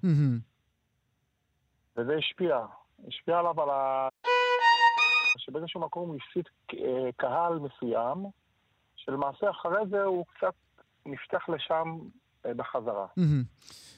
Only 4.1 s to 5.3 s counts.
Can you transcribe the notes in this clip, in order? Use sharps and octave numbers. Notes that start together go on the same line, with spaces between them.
B4
A#5
D#6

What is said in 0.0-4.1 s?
Mm-hmm. וזה השפיע. השפיע עליו על ה...